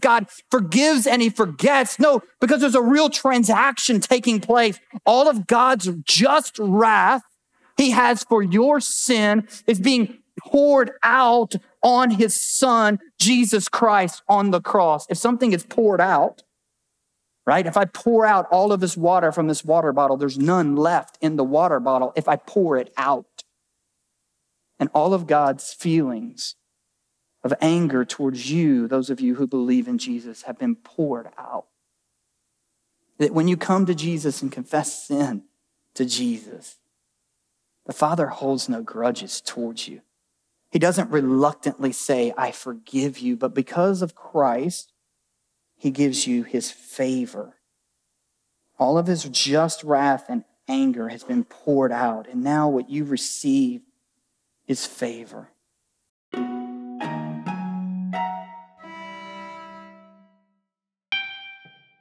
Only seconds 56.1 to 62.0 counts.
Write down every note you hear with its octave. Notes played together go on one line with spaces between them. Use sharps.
B3 F#4
D#3 A#3 C#4 D#4 D#5 G#5
F#3 G#5
E5 F#5 A#5
G3 E4
G5